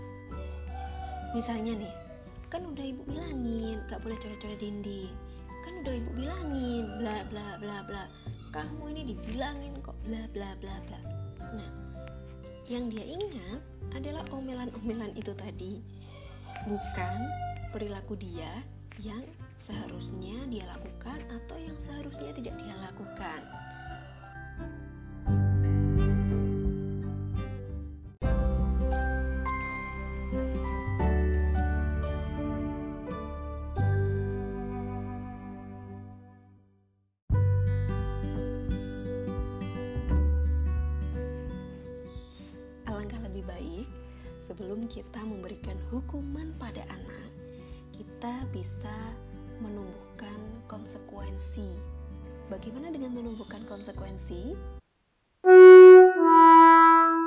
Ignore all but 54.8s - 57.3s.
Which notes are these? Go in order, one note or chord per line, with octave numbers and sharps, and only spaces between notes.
F#4
E4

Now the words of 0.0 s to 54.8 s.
misalnya nih kan udah ibu bilangin gak boleh coret-coret dinding. Kan udah ibu bilangin bla bla bla bla. Kamu ini dibilangin kok bla bla bla bla. Nah yang dia ingat adalah omelan-omelan itu tadi. Bukan perilaku dia yang seharusnya dia lakukan atau yang seharusnya tidak dia lakukan konsekuensi. Bagaimana dengan menumbuhkan konsekuensi?